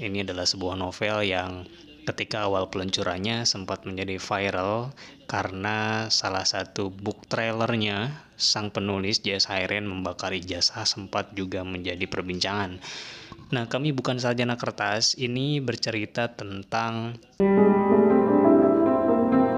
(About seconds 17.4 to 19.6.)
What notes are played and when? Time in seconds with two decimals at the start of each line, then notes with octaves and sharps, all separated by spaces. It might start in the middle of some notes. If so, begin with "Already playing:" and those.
Already playing: G3
17.57 G#3
17.91 A3
18.10 C4
18.27 D4
18.45 E4
18.62 E4
18.86 C4
19.08 A#3
19.32 C4